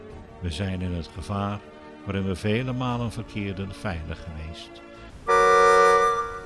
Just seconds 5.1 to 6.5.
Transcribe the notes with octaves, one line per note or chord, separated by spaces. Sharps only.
F#3 A#4 B4 D6